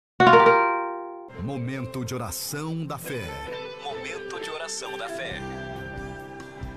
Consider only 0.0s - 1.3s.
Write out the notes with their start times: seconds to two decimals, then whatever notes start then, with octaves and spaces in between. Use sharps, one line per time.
0.20 F#4
0.27 F4
0.33 A#4
0.40 G4
0.46 A#4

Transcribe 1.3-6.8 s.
Momento de oração da fé. Momento de oração da fé.